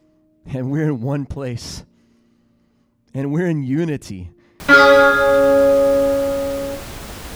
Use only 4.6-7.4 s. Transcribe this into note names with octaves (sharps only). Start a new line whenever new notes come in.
C#4 G#4